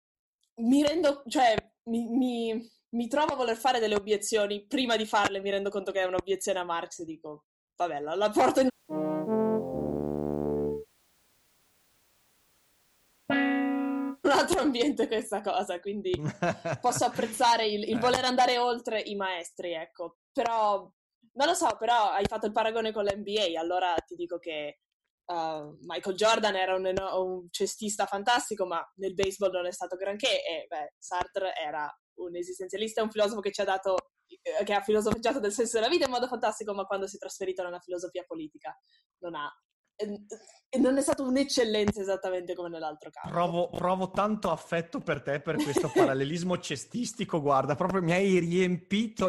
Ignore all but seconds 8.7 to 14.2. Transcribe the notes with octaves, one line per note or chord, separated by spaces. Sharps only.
D#3 F#3 D#4
F2 C3 A3
D2
A4
B3 C#4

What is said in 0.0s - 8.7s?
mi rendo, cioè, mi, mi, mi trovo a voler fare delle obiezioni, prima di farle mi rendo conto che è un'obiezione a Marx e dico, vabbè, la, la porto in